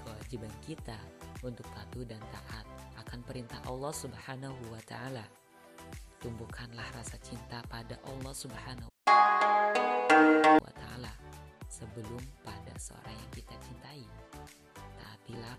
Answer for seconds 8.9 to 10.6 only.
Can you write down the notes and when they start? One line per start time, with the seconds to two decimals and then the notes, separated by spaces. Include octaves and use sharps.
9.07 G#3 F#4 G#4
9.41 G#3
9.75 B3
10.10 D#3
10.44 D#3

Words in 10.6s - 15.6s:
wa taala sebelum pada seorang yang kita cintai. Taatilah